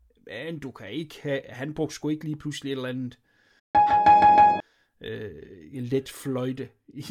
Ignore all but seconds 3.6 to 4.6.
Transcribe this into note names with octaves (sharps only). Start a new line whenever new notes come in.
G#5
G#5
G#5
G#5
G#5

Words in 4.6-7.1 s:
øh, let fløjte i,